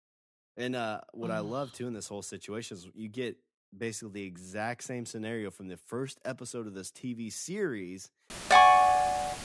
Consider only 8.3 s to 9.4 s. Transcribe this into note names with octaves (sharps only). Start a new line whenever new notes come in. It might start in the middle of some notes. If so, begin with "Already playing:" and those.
D5 F#5 G#5 C#6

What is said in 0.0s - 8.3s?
And uh, what I love too in this whole situation is you get basically the exact same scenario from the first episode of this TV series.